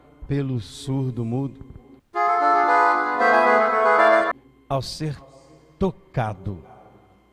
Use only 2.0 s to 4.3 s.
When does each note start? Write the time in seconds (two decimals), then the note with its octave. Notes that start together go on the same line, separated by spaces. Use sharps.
2.15 F4 G#4
2.28 A4
2.41 D4 A4
2.55 G#4
2.67 F4 G#4 B4
2.94 B3
3.19 A3 C5 E5
3.32 E5 G#5
3.45 A3 G#4 B4
3.59 A4
3.72 A3 A4
3.85 G#4 B4
3.98 E4 D5 F5
4.12 D5 F5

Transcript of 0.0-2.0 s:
pelo surdo mudo